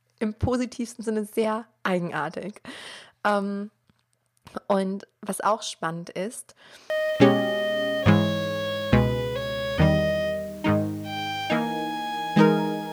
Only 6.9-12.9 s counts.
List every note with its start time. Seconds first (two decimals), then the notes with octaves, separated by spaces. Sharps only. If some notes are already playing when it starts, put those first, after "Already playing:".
Already playing: D#5
7.20 B2 G#3 C#4 G4 D#5
8.06 G#2 E3 G#3 C#5
8.92 C#2 B2 G#3 B4
9.35 C#5
9.78 E2 D#3 G3 D#5
10.64 G#2 D#3 G#3 D#4
11.07 G5
11.50 E3 A#3 D#4 G#5
12.36 E3 G#3 D#4 A#4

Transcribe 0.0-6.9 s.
im positivsten Sinne sehr eigenartig. Ähm, und was auch spannend ist,